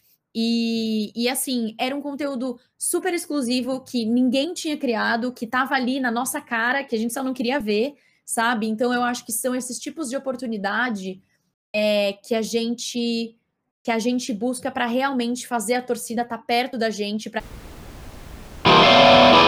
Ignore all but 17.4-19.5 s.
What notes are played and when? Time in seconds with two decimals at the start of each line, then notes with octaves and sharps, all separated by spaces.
18.66 E3 G3 A#3 D4 D#4 F4
18.83 B3 C#5 D5 E5 F5
19.33 E4 G#4 B4 D5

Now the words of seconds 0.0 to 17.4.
E, e assim, era um conteúdo super exclusivo que ninguém tinha criado, que estava ali na nossa cara, que a gente só não queria ver, sabe? Então eu acho que são esses tipos de oportunidade é, que a gente que a gente busca para realmente fazer a torcida estar tá perto da gente, para